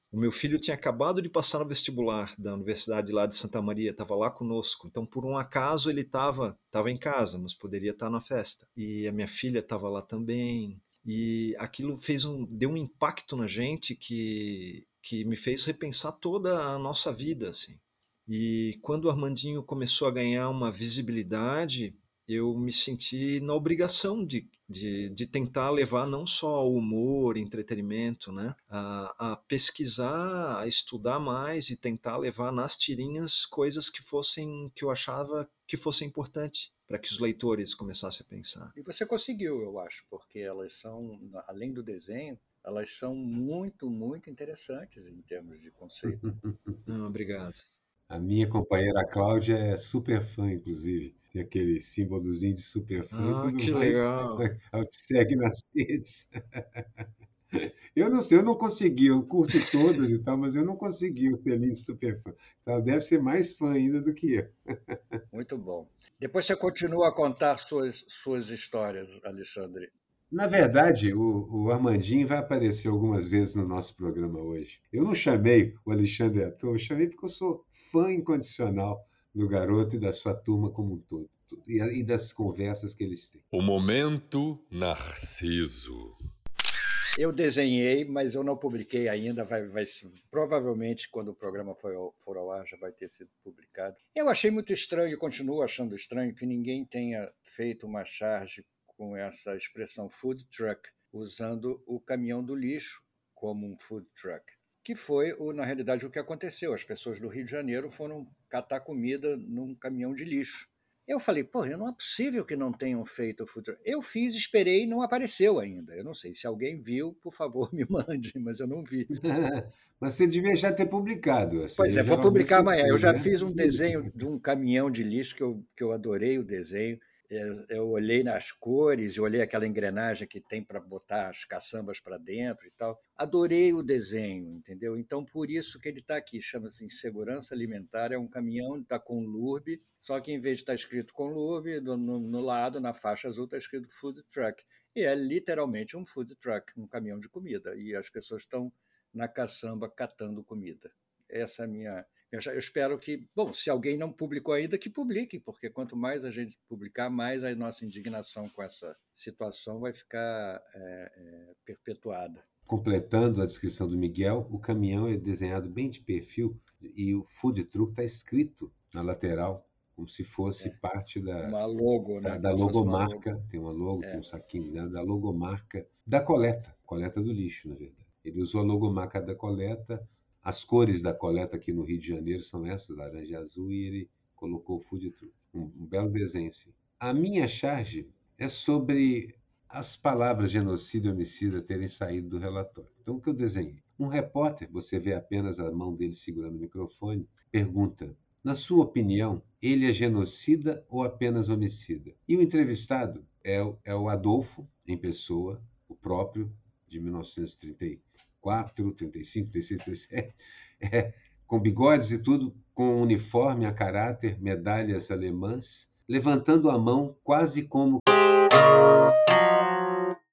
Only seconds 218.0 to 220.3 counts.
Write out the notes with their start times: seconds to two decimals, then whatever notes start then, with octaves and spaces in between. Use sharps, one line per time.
218.07 G#3 G4 C5
218.51 A#2 C#3 A#4 D#5
219.27 F3 F#3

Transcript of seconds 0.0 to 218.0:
O meu filho tinha acabado de passar no vestibular da universidade lá de Santa Maria, estava lá conosco. Então, por um acaso, ele estava tava em casa, mas poderia estar na festa. E a minha filha estava lá também. E aquilo fez um, deu um impacto na gente que, que me fez repensar toda a nossa vida, assim. E quando o Armandinho começou a ganhar uma visibilidade, eu me senti na obrigação de, de, de, tentar levar não só humor, entretenimento, né, a, a, pesquisar, a estudar mais e tentar levar nas tirinhas coisas que fossem que eu achava que fossem importantes para que os leitores começassem a pensar. E você conseguiu, eu acho, porque elas são, além do desenho, elas são muito, muito interessantes em termos de conceito. Não, obrigado. A minha companheira Cláudia é super fã, inclusive. Tem aquele símbolozinho de super fã. Ah, que mais. legal. Ela te segue nas redes. Eu não sei, eu não consegui, eu curto todas e tal, mas eu não consegui o selinho de super fã. Então, deve ser mais fã ainda do que eu. Muito bom. Depois você continua a contar suas, suas histórias, Alexandre. Na verdade, o, o, Armandinho vai aparecer algumas vezes no nosso programa hoje. Eu não chamei o Alexandre à toa, eu chamei porque eu sou fã incondicional do garoto e da sua turma como um todo. E, e das conversas que eles têm. O momento Narciso. Eu desenhei, mas eu não publiquei ainda. Vai, vai, provavelmente, quando o programa for ao, for ao ar, já vai ter sido publicado. Eu achei muito estranho e continuo achando estranho que ninguém tenha feito uma charge com essa expressão food truck, usando o caminhão do lixo como um food truck. Que foi, na realidade, o que aconteceu. As pessoas do Rio de Janeiro foram catar comida num caminhão de lixo. Eu falei, pô, não é possível que não tenham feito o futuro. Eu fiz, esperei e não apareceu ainda. Eu não sei. Se alguém viu, por favor, me mande, mas eu não vi. mas você devia já ter publicado. Pois é, vou publicar amanhã. Eu já né? fiz um desenho de um caminhão de lixo que eu, que eu adorei o desenho eu olhei nas cores, eu olhei aquela engrenagem que tem para botar as caçambas para dentro e tal. Adorei o desenho, entendeu? Então, por isso que ele está aqui, chama-se Segurança Alimentar, é um caminhão, está com LURB, só que em vez de estar tá escrito com LURB, no, no, lado, na faixa azul, está escrito Food Truck. E é literalmente um food truck, um caminhão de comida. E as pessoas estão na caçamba catando comida. Essa é a minha eu espero que, bom, se alguém não publicou ainda, que publique, porque quanto mais a gente publicar, mais a nossa indignação com essa situação vai ficar é, é, perpetuada. Completando a descrição do Miguel, o caminhão é desenhado bem de perfil e o food truck está escrito na lateral, como se fosse é. parte da, uma logo, né? da, da logomarca. Logo. Tem uma logo, tem um é. saquinho né, da logomarca da coleta, coleta do lixo, na verdade. Ele usou a logomarca da coleta as cores da coleta aqui no Rio de Janeiro são essas, laranja e azul, e ele colocou o food truck. Um, um belo desenho, sim. A minha charge é sobre as palavras genocídio e homicida terem saído do relatório. Então, o que eu desenhei? Um repórter, você vê apenas a mão dele segurando o microfone, pergunta: Na sua opinião, ele é genocida ou apenas homicida? E o entrevistado é, é o Adolfo, em pessoa, o próprio, de 1934, 35, 36, 37, é, com bigodes e tudo, com uniforme a caráter, medalhas alemãs, levantando a mão quase como